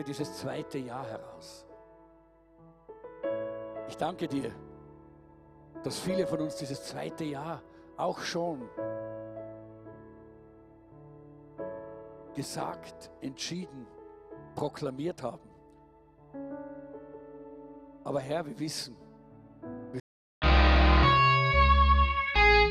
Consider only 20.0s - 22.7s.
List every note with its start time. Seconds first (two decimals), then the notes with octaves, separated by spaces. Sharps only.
20.43 C2 D#3 F3 G3
21.03 C3 C#5
21.53 C#2
22.36 A1 G#4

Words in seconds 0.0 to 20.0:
dieses zweite Jahr heraus. Ich danke dir, dass viele von uns dieses zweite Jahr auch schon gesagt, entschieden, proklamiert haben. Aber Herr, wir wissen, wie